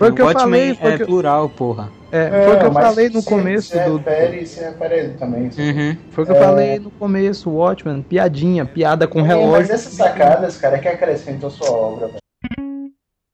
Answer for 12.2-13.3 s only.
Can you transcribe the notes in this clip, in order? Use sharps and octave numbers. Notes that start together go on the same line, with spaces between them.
B3
A#3
C#4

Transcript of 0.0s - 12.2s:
Foi o que eu Watchmen falei, é o que eu- plural, porra. É, É, foi o que eu falei no se- começo se do. Refere, se refere a ele também. Uhum. Foi o que eu É. falei no começo, Watchmen, piadinha, piada com relógio. Mas essas sacadas, cara, é que acrescentam a sua obra, velho.